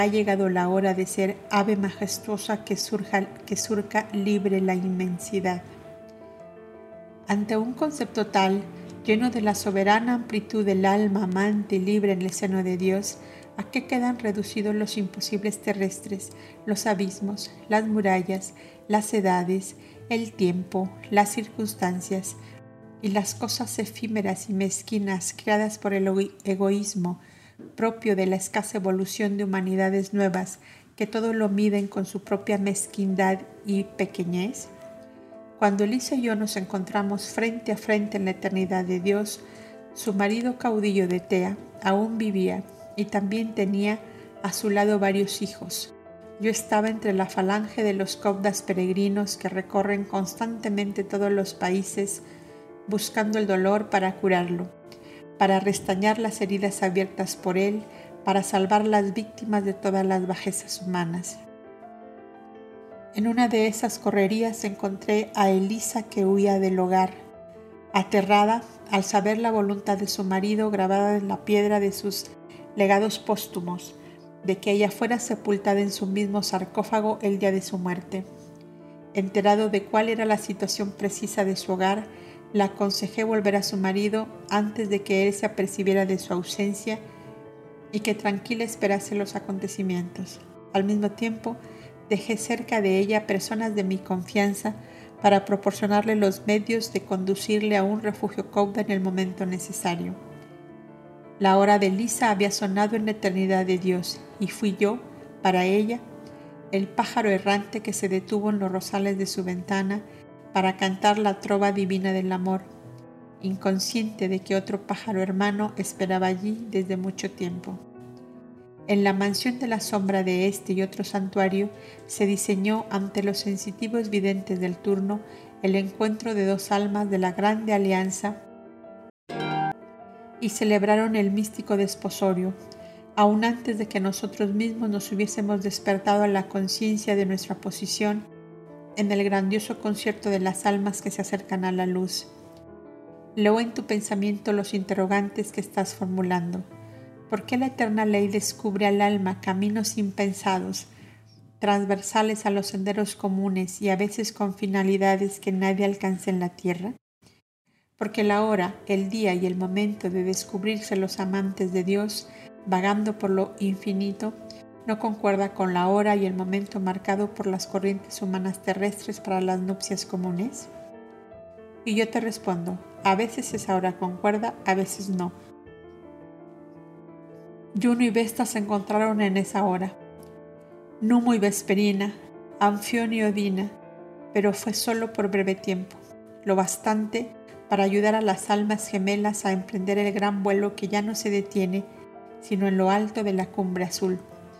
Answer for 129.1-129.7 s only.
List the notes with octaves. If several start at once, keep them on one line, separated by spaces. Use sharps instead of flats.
D#3 G3 A#3 F5
G5
F5